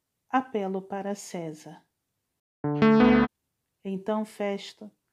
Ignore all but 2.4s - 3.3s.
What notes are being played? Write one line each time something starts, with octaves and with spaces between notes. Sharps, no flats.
D3
A3
D2 B3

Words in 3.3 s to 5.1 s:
Então Festo,